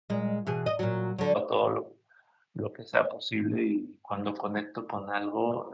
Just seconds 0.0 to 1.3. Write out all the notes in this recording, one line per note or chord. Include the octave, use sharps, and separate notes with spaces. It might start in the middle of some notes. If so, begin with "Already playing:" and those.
A#2 G#3
B2 E3 G#4
D#5
A#2 F#3
D3 F#3